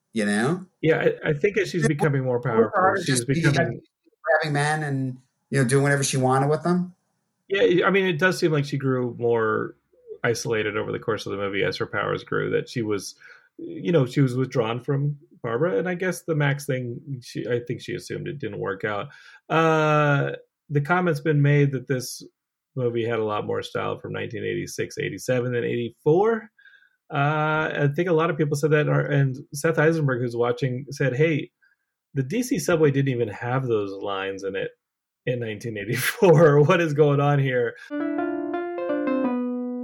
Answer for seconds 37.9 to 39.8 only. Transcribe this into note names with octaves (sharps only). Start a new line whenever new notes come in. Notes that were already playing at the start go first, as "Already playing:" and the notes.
Already playing: D4 D5
E4 E5
F4 F5
F4 F5
C5
D4 D5
C4 C5
B3 B4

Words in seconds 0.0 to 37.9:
You know, Yeah, I, I think as she's becoming more powerful, she's becoming. grabbing men and you know doing whatever she wanted with them. Yeah, I mean, it does seem like she grew more isolated over the course of the movie as her powers grew. That she was, you know, she was withdrawn from Barbara, and I guess the Max thing, she, I think she assumed it didn't work out. Uh, the comment's been made that this movie had a lot more style from 1986, 87 than 84. Uh, I think a lot of people said that, and Seth Eisenberg, who's watching, said, "Hey, the DC subway didn't even have those lines in it in 1984. what is going on here?